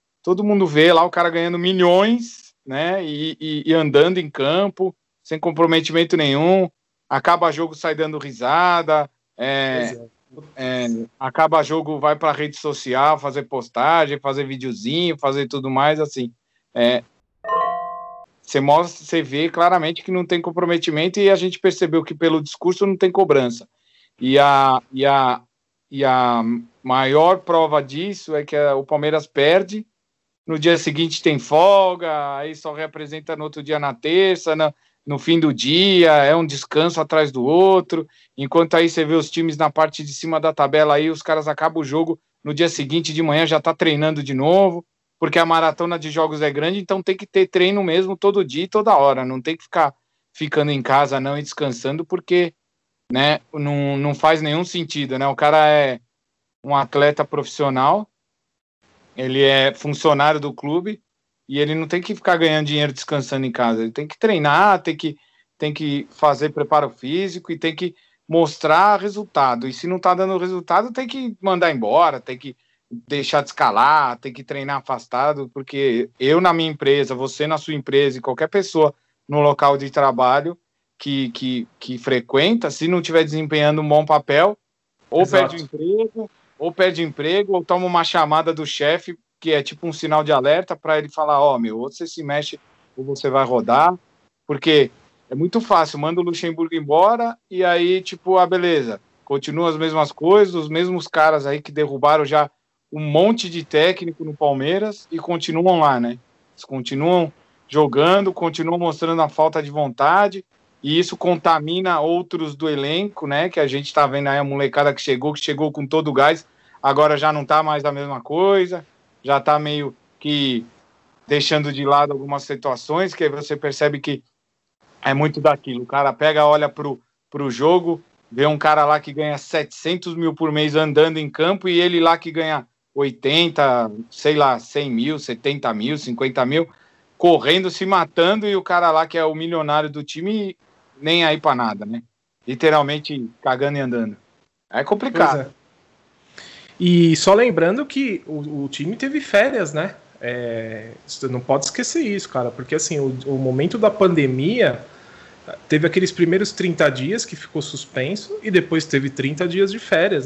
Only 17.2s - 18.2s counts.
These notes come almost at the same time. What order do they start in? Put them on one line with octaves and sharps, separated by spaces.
E5 C6 B4 C#6 F5